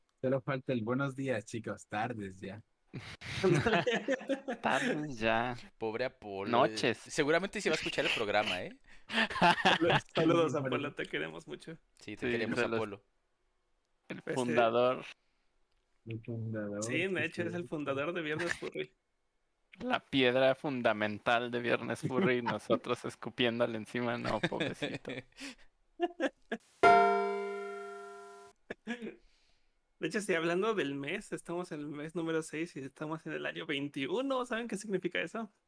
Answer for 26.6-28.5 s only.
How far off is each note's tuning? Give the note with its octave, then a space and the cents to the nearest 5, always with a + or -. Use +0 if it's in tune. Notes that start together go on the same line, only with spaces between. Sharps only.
G3 +40 A#4 -35 F5 +0